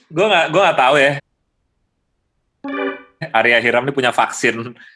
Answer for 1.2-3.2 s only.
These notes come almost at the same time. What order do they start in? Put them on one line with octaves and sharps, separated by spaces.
C#4 D5 G4 B4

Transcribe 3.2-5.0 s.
Arya Hiram ini punya vaksin